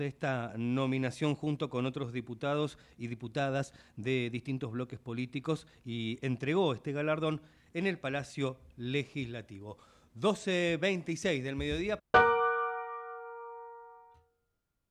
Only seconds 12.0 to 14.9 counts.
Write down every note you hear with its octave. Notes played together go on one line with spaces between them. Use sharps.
A#4 F#5 D6 F#6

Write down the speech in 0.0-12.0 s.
de esta nominación junto con otros diputados y diputadas de distintos bloques políticos y entregó este galardón en el Palacio Legislativo. 12.26 del mediodía